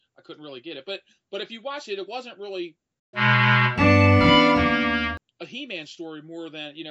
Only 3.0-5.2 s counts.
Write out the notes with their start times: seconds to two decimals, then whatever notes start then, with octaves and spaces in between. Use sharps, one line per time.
3.15 B2 G#3
3.77 G2 B3 D4 A5
4.20 E3 C#4 F5 B5 F6
4.56 D#2 A#3